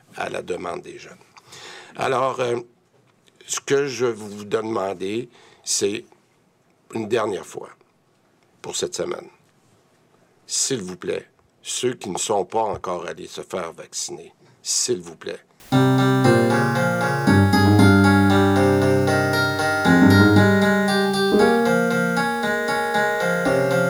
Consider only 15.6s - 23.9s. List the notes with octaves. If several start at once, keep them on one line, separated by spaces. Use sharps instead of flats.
C3 G3
G3
A#2 C4
C#3
F3
C#3
G2 C#4
G2 G#4
G#2
G2 F4
C#4
G3
C3
C3
D#3
A#4
D#3
F2 G#3
G2
A#4
G#2
G3 G#3
G#3
G4
G4
G#3
A#3 C#4
F3
F3
C#4
G#3
C#4
G#3
F3
C3 C#4
F3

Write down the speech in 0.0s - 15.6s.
à la demande des jeunes. Alors, euh, ce que je vous demander, c'est une dernière fois pour cette semaine. S'il vous plaît, ceux qui ne sont pas encore allés se faire vacciner, s'il vous plaît,